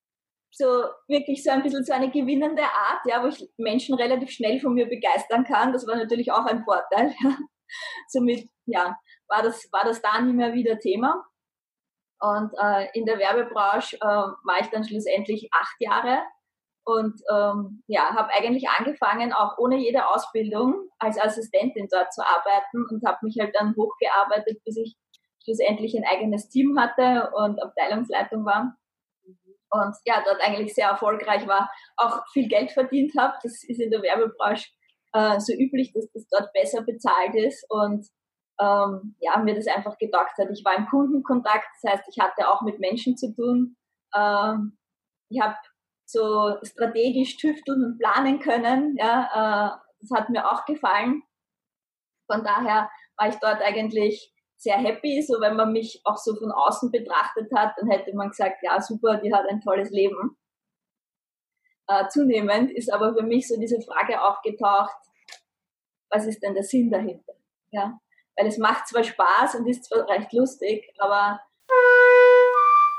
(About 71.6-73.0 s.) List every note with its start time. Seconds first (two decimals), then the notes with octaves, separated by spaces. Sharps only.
71.72 B4
72.56 D6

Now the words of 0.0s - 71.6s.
so wirklich so ein bisschen so eine gewinnende Art, ja, wo ich Menschen relativ schnell von mir begeistern kann. Das war natürlich auch ein Vorteil. Ja. Somit ja, war das war das da nie mehr wieder Thema. Und äh, in der Werbebranche äh, war ich dann schlussendlich acht Jahre und ähm, ja, habe eigentlich angefangen, auch ohne jede Ausbildung als Assistentin dort zu arbeiten und habe mich halt dann hochgearbeitet, bis ich schlussendlich ein eigenes Team hatte und Abteilungsleitung war. Und ja, dort eigentlich sehr erfolgreich war, auch viel Geld verdient habe. Das ist in der Werbebranche äh, so üblich, dass das dort besser bezahlt ist und ähm, ja, mir das einfach getaugt hat. Ich war im Kundenkontakt, das heißt, ich hatte auch mit Menschen zu tun. Ähm, ich habe so strategisch tüfteln und planen können. Ja, äh, das hat mir auch gefallen. Von daher war ich dort eigentlich sehr happy. So wenn man mich auch so von außen betrachtet hat, dann hätte man gesagt, ja super, die hat ein tolles Leben. Äh, zunehmend ist aber für mich so diese Frage aufgetaucht, was ist denn der Sinn dahinter? Ja, weil es macht zwar Spaß und ist zwar recht lustig, aber